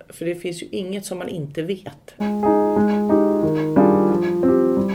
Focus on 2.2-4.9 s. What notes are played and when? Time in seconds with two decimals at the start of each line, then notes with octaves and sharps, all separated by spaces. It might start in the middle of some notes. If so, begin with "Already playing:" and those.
Already playing: G#3
2.43 D#4 G#4
2.76 G#3
3.09 D#4 G4
3.43 D#3
3.76 G3 D4 F4 G#4
4.10 F3
4.43 C4
4.48 G4
4.77 G3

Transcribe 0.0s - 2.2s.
För det finns ju inget som man inte vet.